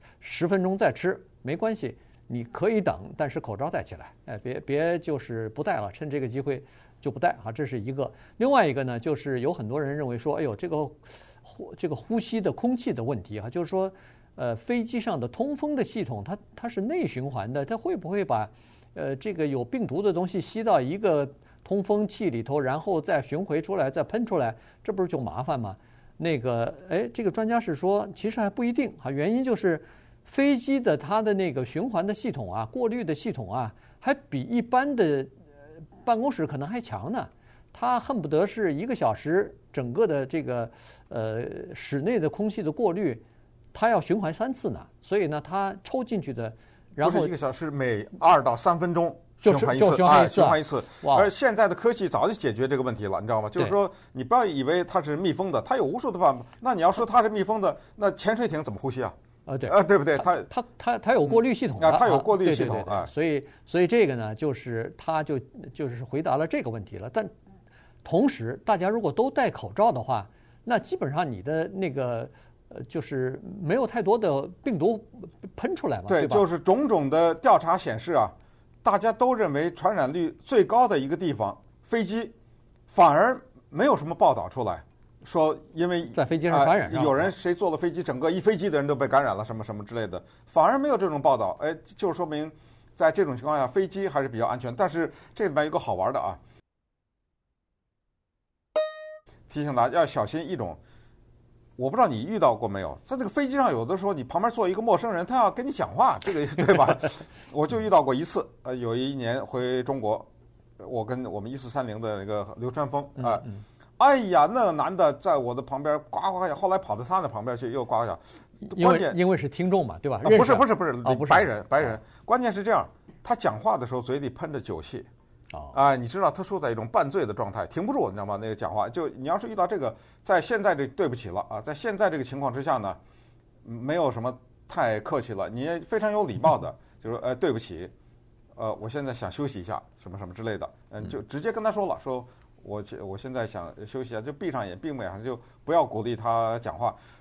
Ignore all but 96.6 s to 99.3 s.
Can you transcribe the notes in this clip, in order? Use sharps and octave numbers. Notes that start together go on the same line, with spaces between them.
D#5